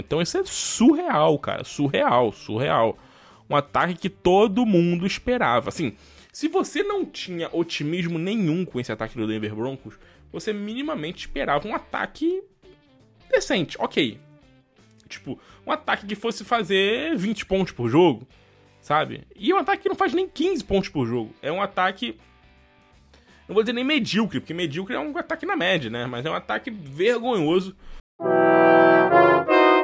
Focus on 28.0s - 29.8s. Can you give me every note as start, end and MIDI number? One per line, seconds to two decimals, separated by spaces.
28.22 29.05 47
28.22 29.05 52
28.22 29.05 54
28.22 29.05 64
28.22 29.05 67
29.10 29.38 42
29.10 29.38 49
29.10 29.38 52
29.10 29.38 65
29.48 29.79 63
29.48 29.79 64
29.48 29.79 66
29.48 29.79 71
29.48 29.79 72
29.48 29.79 75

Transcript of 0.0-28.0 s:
Então isso é surreal, cara. Surreal, surreal. Um ataque que todo mundo esperava. Assim, se você não tinha otimismo nenhum com esse ataque do Denver Broncos, você minimamente esperava um ataque decente, ok. Tipo, um ataque que fosse fazer 20 pontos por jogo, sabe? E um ataque que não faz nem 15 pontos por jogo. É um ataque não vou dizer nem medíocre, porque medíocre é um ataque na média, né? Mas é um ataque vergonhoso